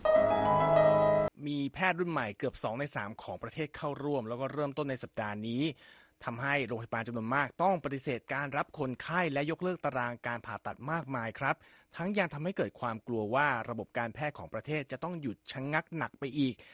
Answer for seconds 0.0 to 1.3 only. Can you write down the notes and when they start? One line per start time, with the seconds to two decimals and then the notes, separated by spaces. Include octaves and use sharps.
0.05 D#5
0.15 G#2 E5
0.30 G#2 G#5
0.45 D#3 B5
0.60 G#2 E5
0.76 D#5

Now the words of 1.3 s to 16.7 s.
มีแพทย์รุ่นใหม่เกือบ 2 ใน 3 ของประเทศเข้าร่วม แล้วก็เริ่มต้นในสัปดาห์นี้ ทำให้โรงพยาบาลจำนวนมากต้องปฏิเสธการรับคนไข้และยกเลิกตารางการผ่าตัดมากมายครับทั้งยังทำให้เกิดความกลัวว่าระบบการแพทย์ของประเทศจะต้องหยุดชะงงักหนักไปอีก